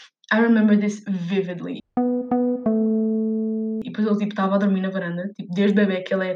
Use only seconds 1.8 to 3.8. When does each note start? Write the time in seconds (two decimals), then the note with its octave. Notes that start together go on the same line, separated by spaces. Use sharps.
1.97 B3
2.31 B3
2.66 A3